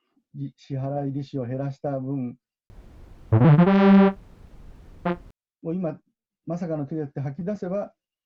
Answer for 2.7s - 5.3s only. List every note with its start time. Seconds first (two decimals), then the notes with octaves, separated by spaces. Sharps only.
3.32 A2
3.40 B2
3.45 E3
3.49 D3
3.58 F3
3.66 G3
5.05 F3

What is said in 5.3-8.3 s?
を今、まさかの時だって吐き出せば、